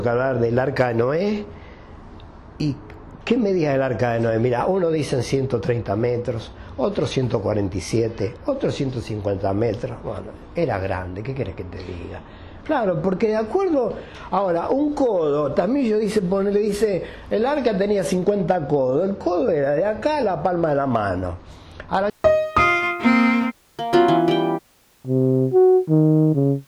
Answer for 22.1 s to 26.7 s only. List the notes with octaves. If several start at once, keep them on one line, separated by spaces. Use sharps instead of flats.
D#5
F4 D#6
A#3 C4
A#3
F#3 B3 C#4 F4
E3
G3 G5
C3
F#4
D#3
C#3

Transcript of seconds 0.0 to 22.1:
que hablar del arca de Noé. ¿Y qué medía el arca de Noé? Mira, uno dice 130 metros, otro 147, otro 150 metros. Bueno, era grande, ¿qué quieres que te diga? Claro, porque de acuerdo, ahora, un codo, también yo dice, le dice, el arca tenía 50 codos, el codo era de acá a la palma de la mano. Ahora